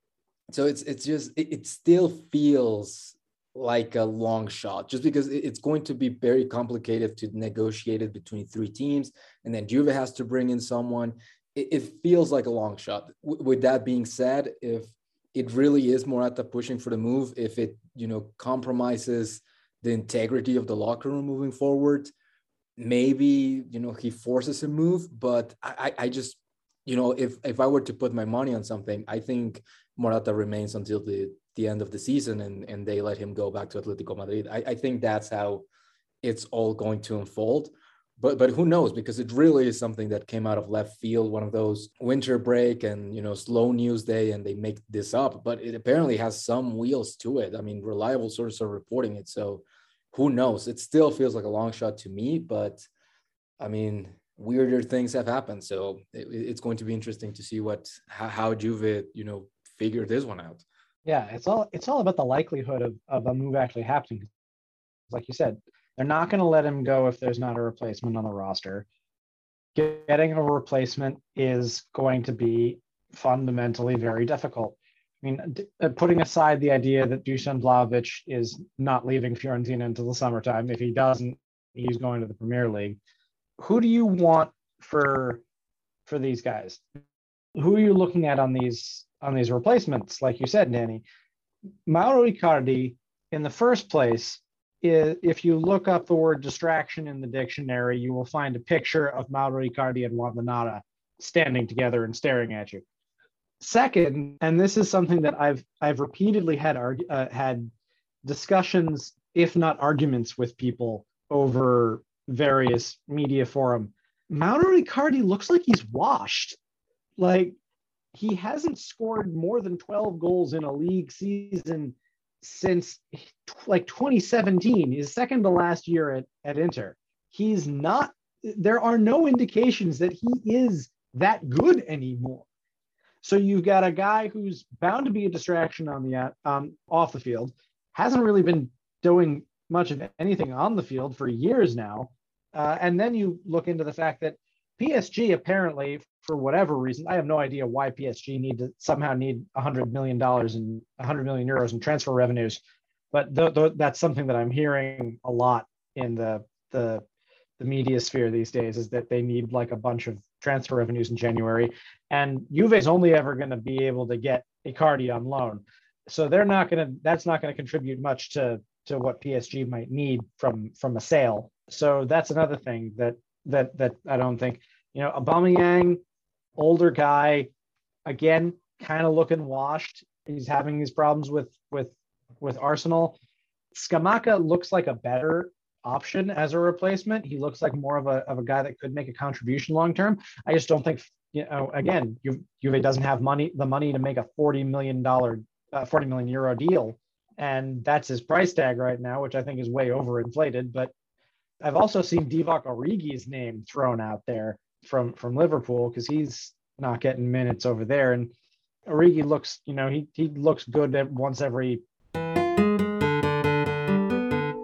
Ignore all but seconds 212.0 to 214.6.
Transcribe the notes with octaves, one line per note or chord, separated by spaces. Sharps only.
E3
F4
G#3
G#3
D3
D3
D3
D3
G3
B3
D3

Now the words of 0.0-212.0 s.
So it's it's just it, it still feels like a long shot just because it's going to be very complicated to negotiate it between three teams and then Juve has to bring in someone it, feels like a long shot with that being said if it really is Morata pushing for the move if it you know compromises the integrity of the locker room moving forward maybe you know he forces a move but I, I just you know if if I were to put my money on something I think Morata remains until the the end of the season and, and they let him go back to Atletico Madrid. I, I think that's how it's all going to unfold. But but who knows? Because it really is something that came out of left field, one of those winter break and you know slow news day, and they make this up. But it apparently has some wheels to it. I mean, reliable sources are reporting it. So who knows? It still feels like a long shot to me, but I mean, weirder things have happened. So it, it's going to be interesting to see what how, how Juve, you know, figure this one out. Yeah, it's all it's all about the likelihood of, of a move actually happening. Like you said, they're not going to let him go if there's not a replacement on the roster. Getting a replacement is going to be fundamentally very difficult. I mean, uh, putting aside the idea that Dusan Vlahovic is not leaving Fiorentina until the summertime, if he doesn't, he's going to the Premier League. Who do you want for for these guys? Who are you looking at on these on these replacements, like you said, Danny, Mauro Icardi, in the first place, if you look up the word distraction in the dictionary, you will find a picture of Mauro Icardi and Juan standing together and staring at you. Second, and this is something that I've I've repeatedly had uh, had discussions, if not arguments, with people over various media forum. Mauro Icardi looks like he's washed. Like he hasn't scored more than 12 goals in a league season since like 2017 his second to last year at, at inter. He's not there are no indications that he is that good anymore. So you've got a guy who's bound to be a distraction on the um, off the field, hasn't really been doing much of anything on the field for years now, uh, and then you look into the fact that PSG apparently, for whatever reason, I have no idea why PSG need to somehow need 100 million dollars and 100 million euros in transfer revenues, but th- th- that's something that I'm hearing a lot in the the the media sphere these days is that they need like a bunch of transfer revenues in January, and Juve is only ever going to be able to get Icardi on loan, so they're not going to. That's not going to contribute much to to what PSG might need from from a sale. So that's another thing that that that I don't think you know Aubameyang, older guy, again kind of looking washed. He's having these problems with with with Arsenal. Scamacca looks like a better option as a replacement. He looks like more of a of a guy that could make a contribution long term. I just don't think you know. Again, Juve, doesn't have money the money to make a forty million dollar, uh, forty million euro deal, and that's his price tag right now, which I think is way overinflated. But I've also seen Divock Origi's name thrown out there from from Liverpool because he's not getting minutes over there, and Origi looks, you know, he he looks good at once every